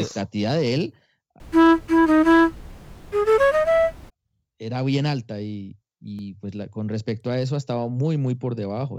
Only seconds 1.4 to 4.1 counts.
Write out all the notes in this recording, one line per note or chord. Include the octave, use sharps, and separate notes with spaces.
E4
E4
D#4
E4
G#4
A4
C#5
D#5
E5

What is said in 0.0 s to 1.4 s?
expectativa de él